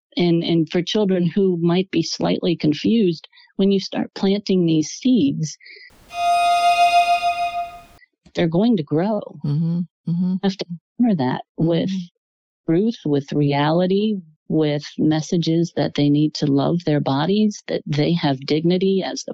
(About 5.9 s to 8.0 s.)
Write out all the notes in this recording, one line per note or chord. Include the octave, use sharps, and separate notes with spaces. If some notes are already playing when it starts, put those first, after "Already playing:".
F5 D#6